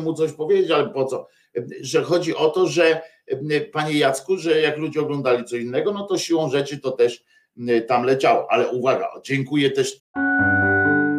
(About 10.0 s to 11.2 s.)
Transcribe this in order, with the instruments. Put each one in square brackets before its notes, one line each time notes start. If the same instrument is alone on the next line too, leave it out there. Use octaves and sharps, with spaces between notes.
[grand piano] C#4 [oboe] F#5
[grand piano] G2
G3
D3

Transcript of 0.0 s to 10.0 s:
mu coś powiedzieć, ale po co? Że chodzi o to, że panie Jacku, że jak ludzie oglądali co innego, no to siłą rzeczy to też tam leciało. Ale uwaga, dziękuję też